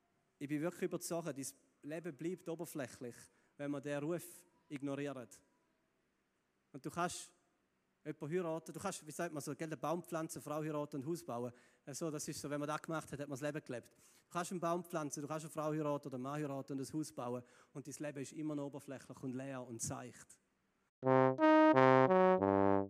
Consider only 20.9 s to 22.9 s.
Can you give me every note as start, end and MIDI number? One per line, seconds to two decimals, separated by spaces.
21.05 21.31 48
21.40 21.69 63
21.74 22.07 48
22.08 22.34 54
22.40 22.81 43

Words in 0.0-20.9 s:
ich bin wirklich überzeugt, dein Leben bleibt oberflächlich, wenn man diesen Ruf ignoriert. Und du kannst jemanden heiraten. Du kannst, wie sagt man so, eine Baum pflanzen, Frau heiraten und Haus bauen. Also, das ist so, wenn man das gemacht hat, hat man das Leben gelebt. Du kannst einen Baum pflanzen, du kannst eine Frau heiraten oder einen Mann heiraten und ein Haus bauen. Und dein Leben ist immer noch oberflächlich und leer und seicht,